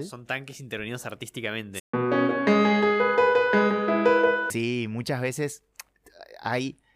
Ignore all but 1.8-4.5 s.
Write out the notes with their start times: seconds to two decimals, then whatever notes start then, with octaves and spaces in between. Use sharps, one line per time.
1.93 B2
2.12 C#4
2.29 C#4
2.47 G#3
2.65 G#4
2.82 G#4
3.00 B4
3.18 B4
3.35 B4
3.53 G#3
3.71 G#3
3.88 E4
4.06 B4
4.23 B4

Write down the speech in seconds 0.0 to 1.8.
Son tanques intervenidos artísticamente.